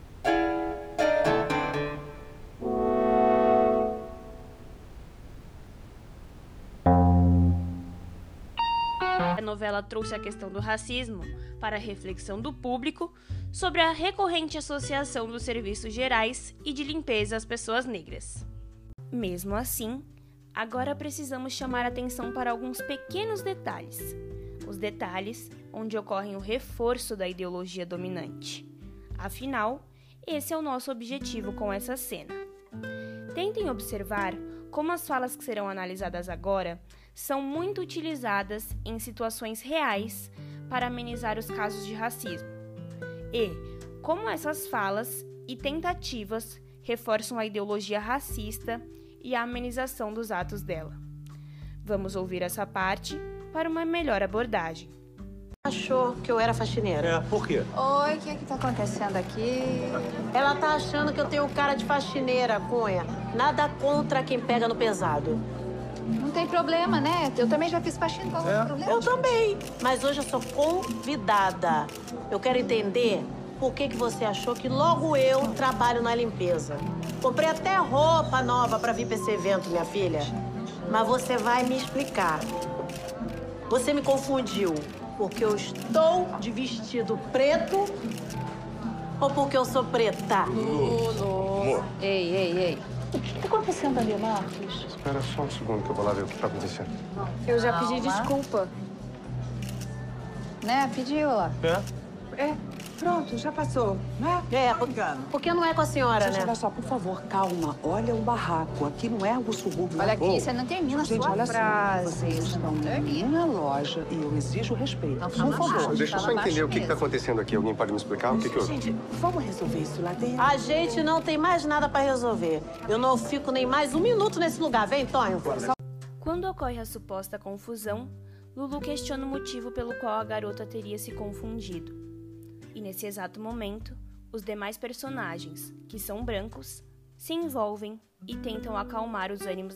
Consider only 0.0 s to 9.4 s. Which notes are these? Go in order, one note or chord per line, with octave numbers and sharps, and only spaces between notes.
E4 G#4 D5 F5 F#5
D4 D#4 D5 D#5 F5
C3 E3 A3 B3 F4 A4
D3 F#3 C4 D4 B4
D3
A2 A3 B3 F#4
F2
A#5
F#4
F3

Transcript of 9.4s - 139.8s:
a novela trouxe a questão do racismo para a reflexão do público sobre a recorrente associação dos serviços gerais e de limpeza às pessoas negras. Mesmo assim, agora precisamos chamar atenção para alguns pequenos detalhes. Os detalhes onde ocorre o reforço da ideologia dominante. Afinal, esse é o nosso objetivo com essa cena. Tentem observar como as falas que serão analisadas agora são muito utilizadas em situações reais para amenizar os casos de racismo. E como essas falas e tentativas reforçam a ideologia racista e a amenização dos atos dela. Vamos ouvir essa parte para uma melhor abordagem achou que eu era faxineira. É, por quê? Oi, o que é que tá acontecendo aqui? Ela tá achando que eu tenho cara de faxineira, Cunha. Nada contra quem pega no pesado. Não tem problema, né? Eu também já fiz faxina, qual é o problema? Eu também. Mas hoje eu sou convidada. Eu quero entender por que, que você achou que logo eu trabalho na limpeza. Comprei até roupa nova para vir pra esse evento, minha filha. Mas você vai me explicar. Você me confundiu porque eu estou de vestido preto ou porque eu sou preta? Lulu. Ei, ei, ei. O que está acontecendo ali, Marcos? Espera só um segundo que eu vou lá ver o que está acontecendo. Eu já pedi desculpa. Né? Pediu lá. É? É, pronto, já passou, né? É, por, Engano. porque não é com a senhora, Gente, né? olha só, por favor, calma. Olha o barraco. Aqui não é o subúrbio. Olha aqui, você não termina a Gente, sua olha frase. só. Vocês estão na minha loja e eu exijo respeito. Não por favor. baixo. Deixa eu só entender o que, tá baixo acontecendo aqui. Alguém pode me explicar o que, que eu... Gente, vamos resolver isso lá dentro? A gente não tem mais nada pra resolver. Eu não fico nem mais um minuto nesse lugar. Vem, Tonho. Quando ocorre a suposta confusão, Lulu questiona o motivo pelo qual a garota teria se confundido. E nesse exato momento, os demais personagens, que são brancos, se envolvem e tentam acalmar os ânimos